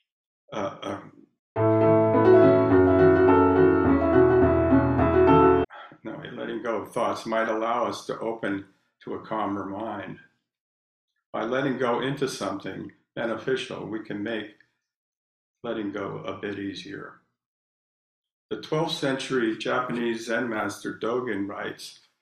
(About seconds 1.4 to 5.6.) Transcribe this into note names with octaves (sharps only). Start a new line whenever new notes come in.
A2 A3
E3 A3
A2 B3
F#4
E4
E3 C#4
F#2 F#4
E4
E3 F#4
F#4
F#2 A4
E3 F#4
E2 C#4
E4
B2 F#4
F#4
E2 E4
B2 C#4
E2 E4
F#4
C#3 E3 A4
F#4